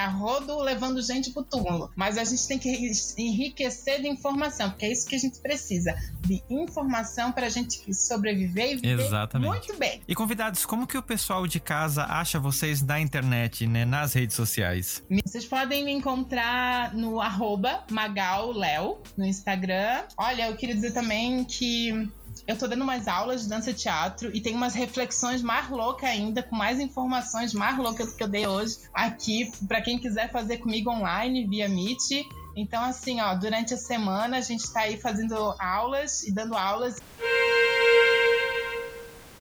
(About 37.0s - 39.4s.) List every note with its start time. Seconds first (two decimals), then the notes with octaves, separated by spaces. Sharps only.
37.21 A#4 C5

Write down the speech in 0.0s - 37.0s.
A rodo levando gente pro túmulo. Mas a gente tem que enriquecer de informação, porque é isso que a gente precisa. De informação pra gente sobreviver e viver Exatamente. muito bem. E convidados, como que o pessoal de casa acha vocês na internet, né? Nas redes sociais? Vocês podem me encontrar no arroba no Instagram. Olha, eu queria dizer também que eu tô dando umas aulas de dança e teatro e tem umas reflexões mais loucas ainda, com mais informações mais loucas do que eu dei hoje aqui, para quem quiser fazer comigo online via Meet. Então, assim, ó, durante a semana a gente está aí fazendo aulas e dando aulas